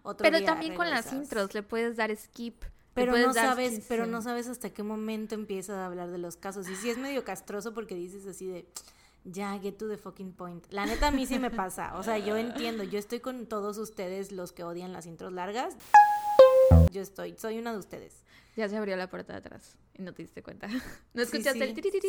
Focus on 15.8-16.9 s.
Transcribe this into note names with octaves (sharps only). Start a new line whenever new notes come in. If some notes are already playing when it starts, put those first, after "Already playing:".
G#5
C5
E2